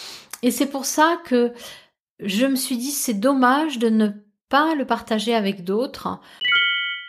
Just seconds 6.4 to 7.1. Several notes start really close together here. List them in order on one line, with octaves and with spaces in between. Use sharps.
F#7 B6 C#7 F6 G7